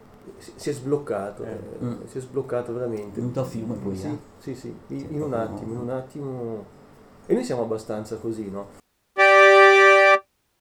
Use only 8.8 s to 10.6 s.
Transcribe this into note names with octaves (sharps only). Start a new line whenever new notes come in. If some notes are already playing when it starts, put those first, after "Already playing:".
G4 D5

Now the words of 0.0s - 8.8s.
si, è sbloccato, eh, Mm. si è sbloccato veramente. Venuto a fiume poi, Sì, eh? sì, sì, in, in un attimo, in un attimo. E noi siamo abbastanza così, no?